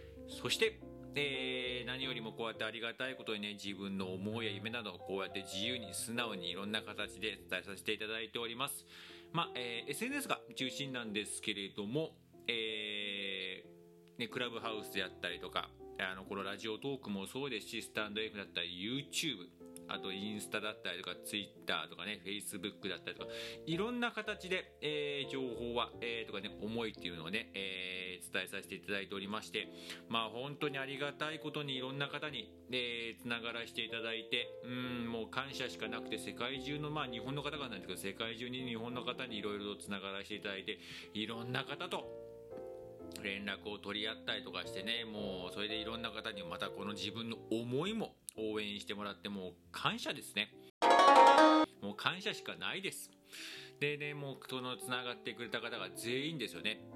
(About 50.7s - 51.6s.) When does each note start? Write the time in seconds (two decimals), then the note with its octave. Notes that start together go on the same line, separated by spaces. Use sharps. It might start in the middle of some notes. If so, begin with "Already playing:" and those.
50.82 C#3 F3 A#3
50.90 C#5
50.99 F#4
51.08 C#4
51.15 C#3 F3 A#3 C4
51.27 C#4
51.38 D#4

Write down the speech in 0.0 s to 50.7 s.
そしてで何よりもこうやってありがたいことにね自分の思いや夢などをこうやって自由に素直にいろんな形で伝えさせていただいております。まあ、えー、SNS が中心なんですけれども、えーね、クラブハウスであったりとかあのこのラジオトークもそうですしスタンド F だったり YouTube あとインスタだったりとかツイッターとかねフェイスブックだったりとかいろんな形で、えー、情報は、えー、とかね思いっていうのをね、えー、伝えさせていただいておりましてまあ本当にありがたいことにいろんな方にえー、つながらせていただいてうんもう感謝しかなくて世界中のまあ日本の方がなんですけど世界中に日本の方にいろいろとつながらせていただいていろんな方と連絡を取り合ったりとかしてねもうそれでいろんな方にまたこの自分の思いも応援してもらってもう感謝ですね。